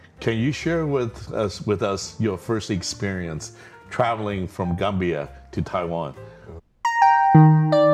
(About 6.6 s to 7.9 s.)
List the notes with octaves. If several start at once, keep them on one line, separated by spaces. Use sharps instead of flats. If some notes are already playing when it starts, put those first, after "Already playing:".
A#5
G5
D#3
D5